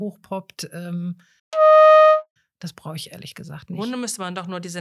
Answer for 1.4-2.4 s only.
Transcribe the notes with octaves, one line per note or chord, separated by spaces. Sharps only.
D#5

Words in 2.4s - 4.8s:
das brauche ich ehrlich gesagt nicht. Im Grunde müsste man doch nur diese